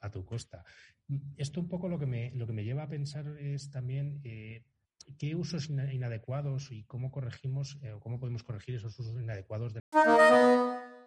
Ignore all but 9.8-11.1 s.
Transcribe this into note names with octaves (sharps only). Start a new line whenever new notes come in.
D#4
A#3
D#5
B3